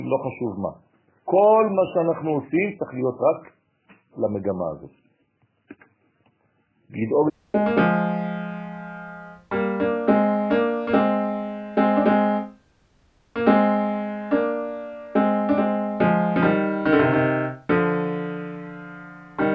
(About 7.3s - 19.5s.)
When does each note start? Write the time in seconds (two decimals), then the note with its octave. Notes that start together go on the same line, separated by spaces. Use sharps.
7.54 G#3
7.66 A#3
7.76 F3 G#3
9.51 G3 A#3
9.80 A#3 D4
10.07 G#3 C4
10.50 A#3 D4
10.87 A#3
10.93 G#3 C4
11.77 G#3 C4
11.96 D4
12.06 G#3 C4
13.36 A#3
13.46 G#3 C4
14.31 A#3 D4
15.15 G#3 C4
15.49 D4
15.58 G#3 C4
16.00 F3 G#3
16.36 F3
16.42 D#3 G3
16.85 D#3
16.93 D3
16.99 C3 D#3
17.13 C3 D#3
17.69 D3 F3
19.38 D#3 G3